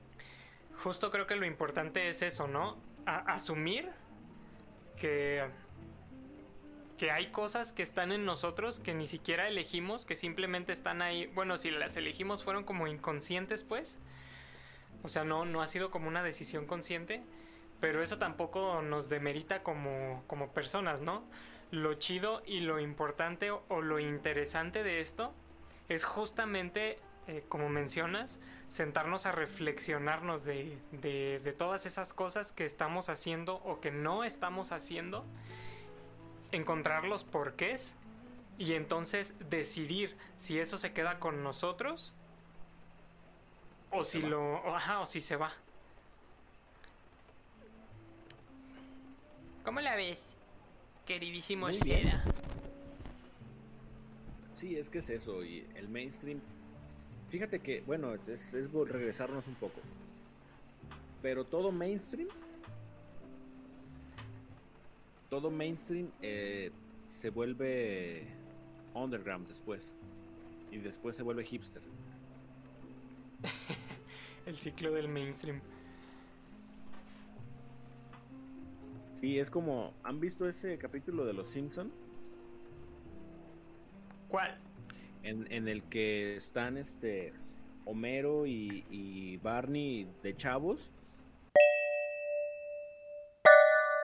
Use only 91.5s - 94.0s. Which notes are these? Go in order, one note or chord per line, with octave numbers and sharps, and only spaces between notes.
D5 E7
D5 D#5 D6 F#6 A6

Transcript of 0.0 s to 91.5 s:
justo creo que lo importante es eso, ¿no? Asumir que que hay cosas que están en nosotros que ni siquiera elegimos, que simplemente están ahí. Bueno, si las elegimos fueron como inconscientes, pues. O sea, no, no ha sido como una decisión consciente. Pero eso tampoco nos demerita como, como personas, ¿no? Lo chido y lo importante o, lo interesante de esto es justamente, eh, como mencionas, sentarnos a reflexionarnos de, de, de todas esas cosas que estamos haciendo o que no estamos haciendo encontrar los porqués y entonces decidir si eso se queda con nosotros o si lo o, ajá, o si se va. ¿Cómo la ves, queridísimo. Seda? Sí, es que es eso. Y el mainstream. Fíjate que, bueno, es, es- regresarnos un poco. Pero todo mainstream. Todo mainstream eh, se vuelve underground después. Y después se vuelve hipster. El ciclo del mainstream. Sí, es como. ¿Han visto ese capítulo de Los Simpson? ¿Cuál? En, en el que están este Homero y, y Barney de chavos.